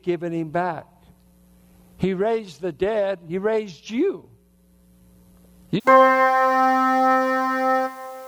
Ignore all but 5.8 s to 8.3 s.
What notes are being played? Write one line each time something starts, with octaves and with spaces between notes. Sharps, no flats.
C4 C5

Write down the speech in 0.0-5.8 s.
giving him back? He raised the dead, he raised you. You